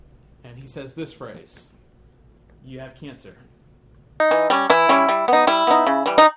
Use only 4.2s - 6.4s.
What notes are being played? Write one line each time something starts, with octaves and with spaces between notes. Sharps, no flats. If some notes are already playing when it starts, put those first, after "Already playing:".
Already playing: D#4
E3
G3 C#4
E3 E4
G3 C#4
G3
B3 D#4
G3 E4
B3 D#4
C#3
E3 G3
D#4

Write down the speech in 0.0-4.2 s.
and he says this phrase You have cancer.